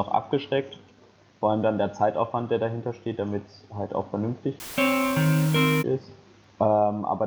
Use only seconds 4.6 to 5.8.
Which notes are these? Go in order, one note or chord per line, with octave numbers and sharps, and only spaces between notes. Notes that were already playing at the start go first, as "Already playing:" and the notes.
C4 C#5
D#3
C4 A#4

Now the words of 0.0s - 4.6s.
noch abgeschreckt. Vor allem dann der Zeitaufwand, der dahinter steht, damit es halt auch vernünftig